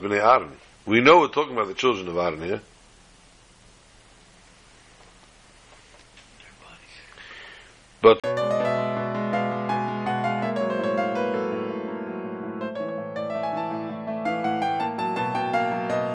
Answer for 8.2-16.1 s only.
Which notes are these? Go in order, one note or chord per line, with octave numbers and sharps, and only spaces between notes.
B2 C#5
D5
G#3
D#5
B2 E5
G#3
B2
G#3
B2 F5
G#3
B2 G#5
G#3
B2 F#5
G#3 F5
A#3 E5
C#5
F#3
C5
A2 C#5
A2 F5
A#3 B4
F#3 A4
A2
A2
A#3
F#3
A2
A2
A3 C5
C#5
E3
C#5
A2
A2 D5
E5
A3
G#5
E3 A5
A2
A2
A3
E3 F5
A2 F#5
A2 G5
A#3 A5
F#3 A5
B2 A5
B2 G5
A#3 F5
F#3
B2 D#5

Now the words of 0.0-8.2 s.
b'nei Aaron. We know we're talking about the children of Aaron here. But